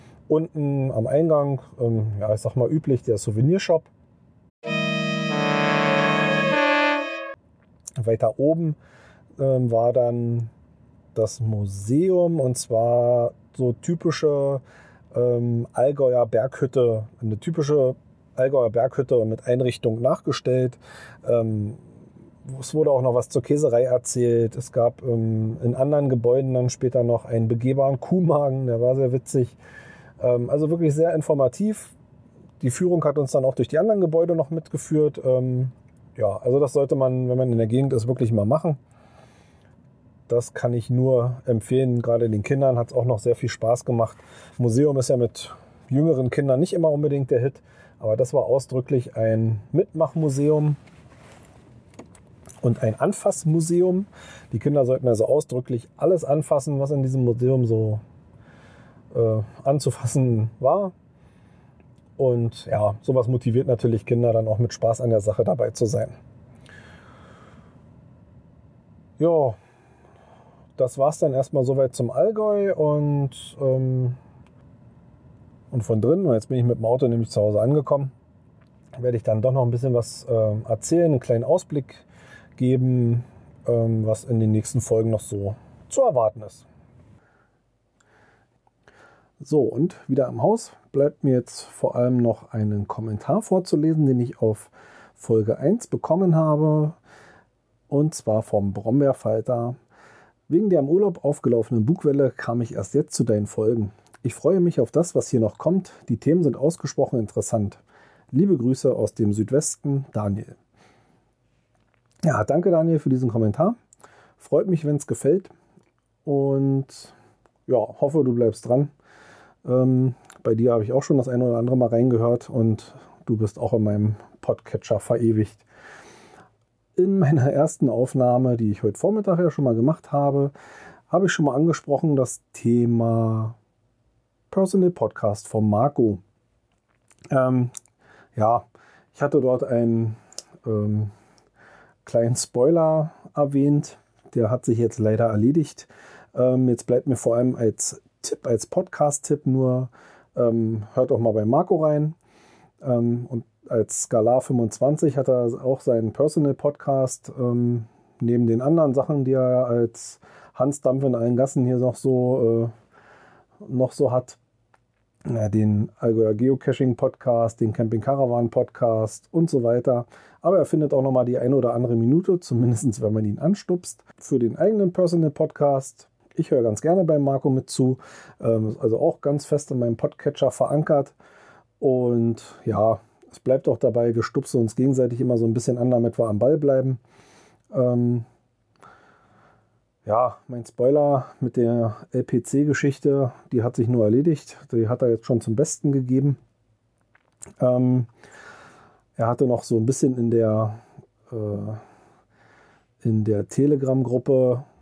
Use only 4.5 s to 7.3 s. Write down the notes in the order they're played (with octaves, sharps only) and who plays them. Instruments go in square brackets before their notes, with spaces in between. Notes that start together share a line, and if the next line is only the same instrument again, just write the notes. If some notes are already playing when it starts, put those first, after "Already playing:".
[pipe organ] D#3 G3 A3 [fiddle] E4 D#5
[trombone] D3 [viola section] C#5
[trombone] D4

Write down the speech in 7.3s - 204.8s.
Weiter oben ähm, war dann das Museum und zwar so typische ähm, Allgäuer Berghütte, eine typische Allgäuer Berghütte mit Einrichtung nachgestellt. Ähm, es wurde auch noch was zur Käserei erzählt. Es gab ähm, in anderen Gebäuden dann später noch einen begehbaren Kuhmagen, der war sehr witzig. Ähm, also wirklich sehr informativ. Die Führung hat uns dann auch durch die anderen Gebäude noch mitgeführt. Ähm, ja, also das sollte man, wenn man in der Gegend ist, wirklich mal machen. Das kann ich nur empfehlen. Gerade den Kindern hat es auch noch sehr viel Spaß gemacht. Museum ist ja mit jüngeren Kindern nicht immer unbedingt der Hit, aber das war ausdrücklich ein Mitmachmuseum und ein Anfassmuseum. Die Kinder sollten also ausdrücklich alles anfassen, was in diesem Museum so äh, anzufassen war. Und ja, sowas motiviert natürlich Kinder dann auch mit Spaß an der Sache dabei zu sein. Ja, das war es dann erstmal soweit zum Allgäu und, ähm, und von drinnen, jetzt bin ich mit dem Auto nämlich zu Hause angekommen, werde ich dann doch noch ein bisschen was äh, erzählen, einen kleinen Ausblick geben, ähm, was in den nächsten Folgen noch so zu erwarten ist. So, und wieder im Haus bleibt mir jetzt vor allem noch einen Kommentar vorzulesen, den ich auf Folge 1 bekommen habe. Und zwar vom Brombeerfalter. Wegen der im Urlaub aufgelaufenen Bugwelle kam ich erst jetzt zu deinen Folgen. Ich freue mich auf das, was hier noch kommt. Die Themen sind ausgesprochen interessant. Liebe Grüße aus dem Südwesten, Daniel. Ja, danke Daniel für diesen Kommentar. Freut mich, wenn es gefällt. Und ja, hoffe, du bleibst dran. Ähm, bei dir habe ich auch schon das eine oder andere mal reingehört und du bist auch in meinem Podcatcher verewigt in meiner ersten Aufnahme, die ich heute Vormittag ja schon mal gemacht habe, habe ich schon mal angesprochen das Thema Personal Podcast von Marco. Ähm, ja, ich hatte dort einen ähm, kleinen Spoiler erwähnt. Der hat sich jetzt leider erledigt. Ähm, jetzt bleibt mir vor allem als Tipp, als Podcast-Tipp nur, ähm, hört doch mal bei Marco rein. Ähm, und als Skalar 25 hat er auch seinen Personal Podcast ähm, neben den anderen Sachen, die er als Hans Dampf in allen Gassen hier noch so, äh, noch so hat. Ja, den Allgäuer Geocaching Podcast, den Camping Caravan Podcast und so weiter. Aber er findet auch noch mal die eine oder andere Minute, zumindest wenn man ihn anstupst, für den eigenen Personal Podcast. Ich höre ganz gerne bei Marco mit zu, ähm, also auch ganz fest in meinem Podcatcher verankert. Und ja, es bleibt auch dabei, wir stupsen uns gegenseitig immer so ein bisschen an, damit wir am Ball bleiben. Ähm, ja, mein Spoiler mit der LPC-Geschichte, die hat sich nur erledigt. Die hat er jetzt schon zum Besten gegeben. Ähm, er hatte noch so ein bisschen in der, äh, der Telegram-Gruppe